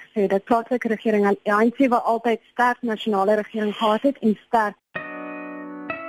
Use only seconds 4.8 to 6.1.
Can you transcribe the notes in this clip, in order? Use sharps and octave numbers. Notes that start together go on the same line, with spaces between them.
F#3 B3 D4 D#5
C#4 E4 E5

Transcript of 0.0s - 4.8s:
gesê dat plaaslike regering die ANC wou altyd sterk nasionale regering gehad het en sterk